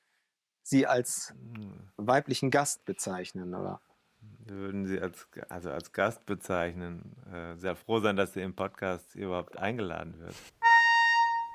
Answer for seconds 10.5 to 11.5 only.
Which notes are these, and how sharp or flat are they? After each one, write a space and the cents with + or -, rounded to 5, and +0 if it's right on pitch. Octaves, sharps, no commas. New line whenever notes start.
A#5 -5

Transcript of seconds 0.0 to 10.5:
sie als hm. weiblichen Gast bezeichnen, oder? Wir würden Sie als, also als Gast bezeichnen. Äh, sehr froh sein, dass sie im Podcast überhaupt eingeladen wird.